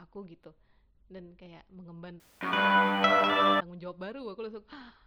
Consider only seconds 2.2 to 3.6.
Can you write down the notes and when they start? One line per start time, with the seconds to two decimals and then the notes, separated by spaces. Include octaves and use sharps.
2.43 F#2
2.53 G2 B4
3.04 E5
3.24 E5
3.30 D5